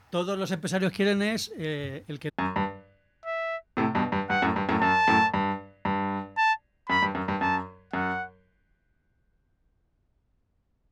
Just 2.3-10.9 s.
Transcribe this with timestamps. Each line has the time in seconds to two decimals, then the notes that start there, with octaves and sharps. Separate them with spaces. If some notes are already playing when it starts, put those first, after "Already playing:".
2.39 F#2
2.56 G2
3.26 E5
3.77 A2 C3
3.95 G2 B2
4.12 G2
4.30 G2 F#5
4.42 F#2 A2
4.56 G2
4.69 F#2 A2
4.81 F#2 A5
5.08 F#2 A2
5.34 G2
5.85 G2
6.37 A5
6.89 F#2 B5
7.02 G2
7.15 F#2
7.28 G2
7.41 F#2 A5
7.93 F#2 F#5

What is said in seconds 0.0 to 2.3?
todos los empresarios quieren es eh, el que